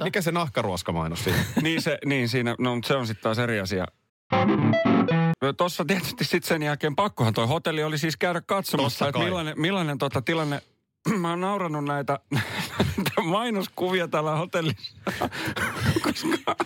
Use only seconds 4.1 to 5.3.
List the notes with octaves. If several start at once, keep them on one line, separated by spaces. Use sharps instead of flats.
G#2 F#3 C5 G5 A#5
G#3 E4 G4
A2 D3
E5
A2 F#3 A3 A#3 C#4 G4
E3 B4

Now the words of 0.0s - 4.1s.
se, mikä se nahkaruoskamainos siinä? niin, se, niin siinä, no mutta se on sitten taas eri asia.